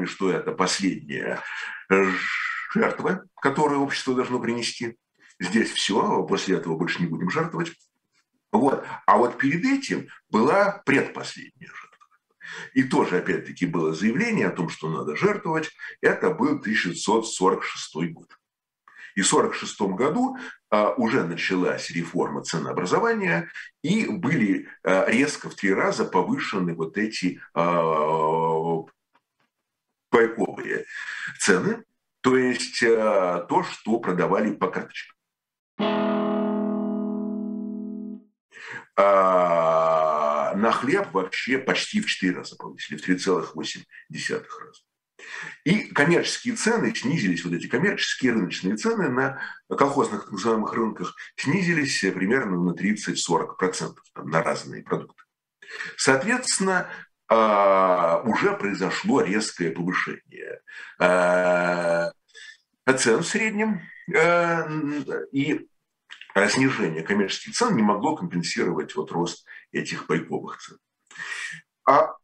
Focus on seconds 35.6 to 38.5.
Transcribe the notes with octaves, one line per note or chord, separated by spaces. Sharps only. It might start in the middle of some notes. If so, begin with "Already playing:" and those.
G#3 B3 E4 G#4 D#5 E5